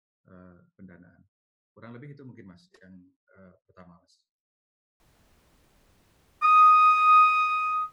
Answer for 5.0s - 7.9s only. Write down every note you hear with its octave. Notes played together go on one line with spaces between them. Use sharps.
D#6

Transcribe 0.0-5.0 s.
uh, pendanaan. Kurang lebih itu mungkin Mas yang uh, pertama Mas.